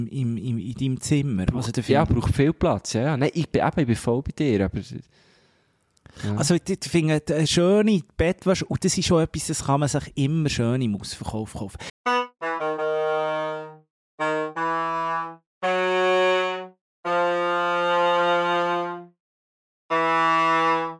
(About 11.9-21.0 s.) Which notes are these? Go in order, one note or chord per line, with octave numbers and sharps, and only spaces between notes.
B3
E3
D#3
D#3
D#3
E3
F#3
F3
E3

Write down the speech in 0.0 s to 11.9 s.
im, im, in deinem Zimmer. Also, der Ja, braucht viel Platz, ja. ja. Nein, ich bin, eben, ich bin voll bei dir, aber... Ja. Also, ich ich finde, eine schöne Bettwäsche, und das ist schon etwas, das kann man sich immer schön im Ausverkauf kaufen.